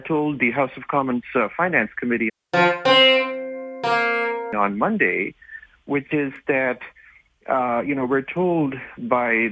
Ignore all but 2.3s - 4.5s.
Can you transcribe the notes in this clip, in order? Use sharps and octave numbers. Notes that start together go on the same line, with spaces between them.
F3
C4
A#3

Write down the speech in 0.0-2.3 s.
told the House of Commons uh, Finance Committee